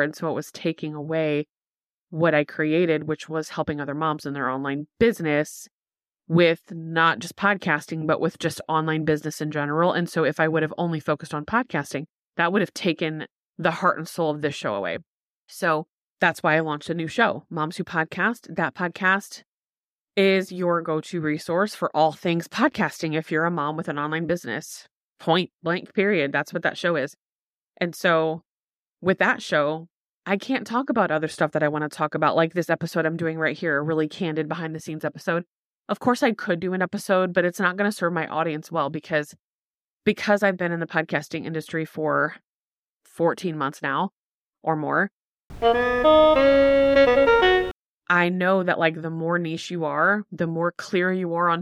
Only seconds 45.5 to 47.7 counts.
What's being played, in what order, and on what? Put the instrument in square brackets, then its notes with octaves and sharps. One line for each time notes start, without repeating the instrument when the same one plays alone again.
[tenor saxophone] A#3
B3
D#4
C#4
C#4
B3
C#4
A#4
F#4